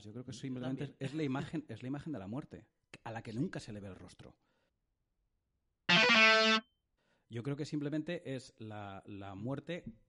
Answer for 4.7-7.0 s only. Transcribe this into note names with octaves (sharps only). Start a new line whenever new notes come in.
F3
A3
B4
A#3
A3